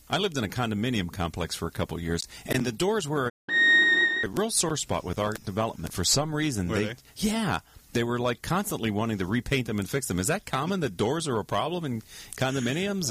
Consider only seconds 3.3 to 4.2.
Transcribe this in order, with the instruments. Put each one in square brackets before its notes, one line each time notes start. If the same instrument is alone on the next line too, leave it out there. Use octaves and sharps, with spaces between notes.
[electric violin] A#6